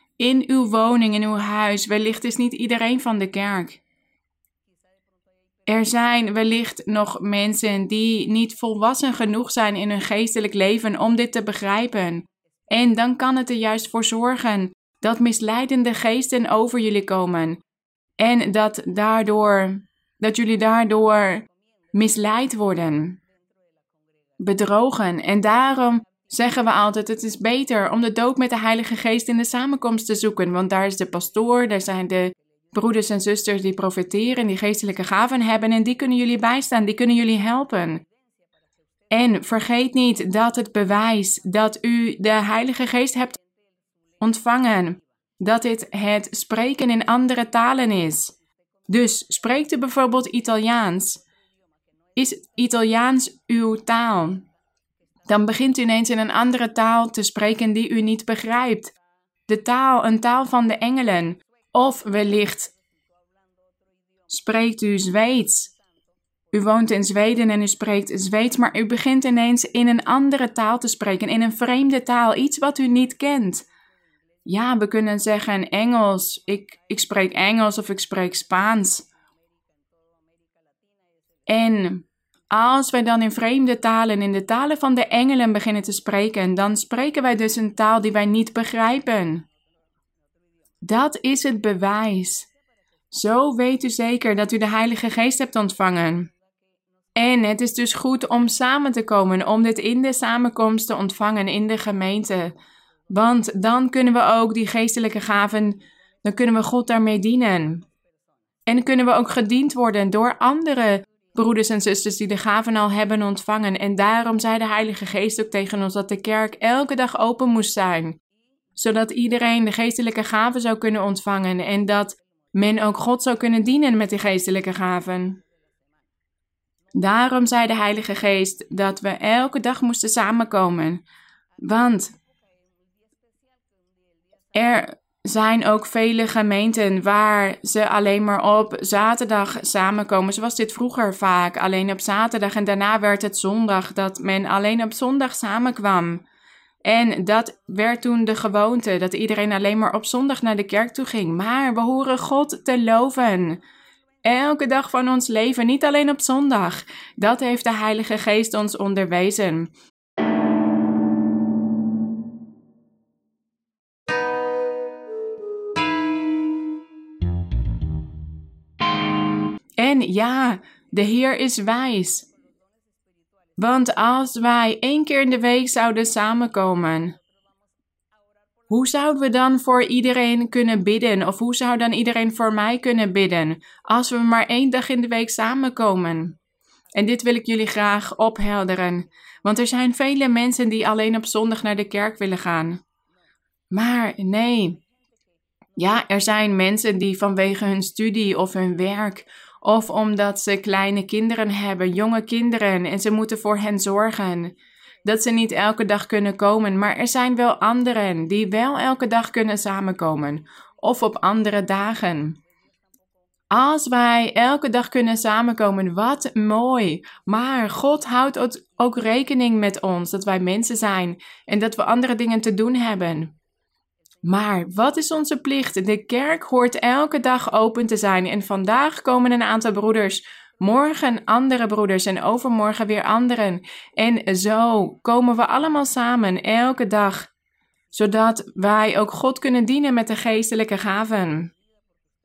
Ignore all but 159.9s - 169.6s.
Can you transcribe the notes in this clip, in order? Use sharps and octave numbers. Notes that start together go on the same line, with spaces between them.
D#2 A2 D#3 D4 F#4 E5
B3 D#4 B4
A4
G#4
D#4 E4 B4 F5
F2
A#1
A1
D#2
D#2 G#3 D#4 F5 C6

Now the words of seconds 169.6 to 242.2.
En ja, de Heer is wijs. Want als wij één keer in de week zouden samenkomen, hoe zouden we dan voor iedereen kunnen bidden? Of hoe zou dan iedereen voor mij kunnen bidden? Als we maar één dag in de week samenkomen. En dit wil ik jullie graag ophelderen. Want er zijn vele mensen die alleen op zondag naar de kerk willen gaan. Maar nee. Ja, er zijn mensen die vanwege hun studie of hun werk of omdat ze kleine kinderen hebben, jonge kinderen, en ze moeten voor hen zorgen. Dat ze niet elke dag kunnen komen, maar er zijn wel anderen die wel elke dag kunnen samenkomen, of op andere dagen. Als wij elke dag kunnen samenkomen, wat mooi. Maar God houdt ook rekening met ons dat wij mensen zijn en dat we andere dingen te doen hebben. Maar wat is onze plicht? De kerk hoort elke dag open te zijn. En vandaag komen een aantal broeders, morgen andere broeders en overmorgen weer anderen. En zo komen we allemaal samen elke dag, zodat wij ook God kunnen dienen met de geestelijke gaven.